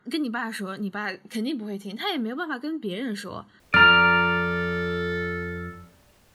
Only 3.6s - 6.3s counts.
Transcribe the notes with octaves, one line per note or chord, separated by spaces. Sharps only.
F2 F3 A4 D5 A#5 F6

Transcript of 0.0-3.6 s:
跟你爸说，你爸肯定不会听，他也没有办法跟别人说。